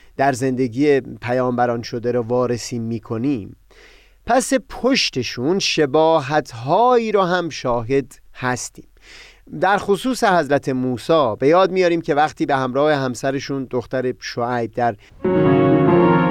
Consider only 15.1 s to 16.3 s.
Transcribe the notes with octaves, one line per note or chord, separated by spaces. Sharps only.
F#3 C#4 F#4 C#5
D#3
C#3
D#3
D#3
F3 C4 F4 A#4 C#5
D#3